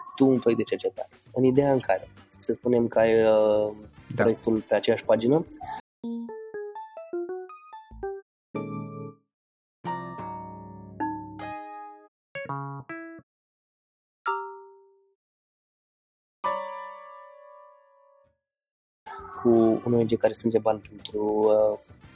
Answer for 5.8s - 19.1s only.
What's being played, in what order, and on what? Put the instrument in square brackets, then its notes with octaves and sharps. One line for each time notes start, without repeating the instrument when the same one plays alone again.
[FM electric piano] A#3
A4
G#4
A5
E5
F4
F#4
D#6
A5
A1
G4
A#2 D#3 G#3 C#4 A4 D6
[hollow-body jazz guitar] C2 F3 [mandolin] D5 A#5
[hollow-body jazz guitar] C#2 G#2 F#3
[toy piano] D#4
[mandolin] G#4 D#5 G#5
[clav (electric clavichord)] C#5
C#3
E4
[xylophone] G4 A#5 D6 E6 F6
[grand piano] C#5 D5 A#5 B5 D6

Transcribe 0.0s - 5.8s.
tu un proiect de cercetare. În ideea în care, să spunem că ai uh, da. proiectul pe aceeași pagină